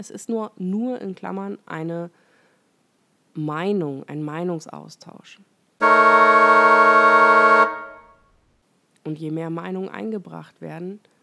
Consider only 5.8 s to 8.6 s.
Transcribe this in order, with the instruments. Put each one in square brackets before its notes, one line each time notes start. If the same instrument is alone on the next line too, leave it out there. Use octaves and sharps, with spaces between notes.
[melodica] A3 D#4 A#4 C#5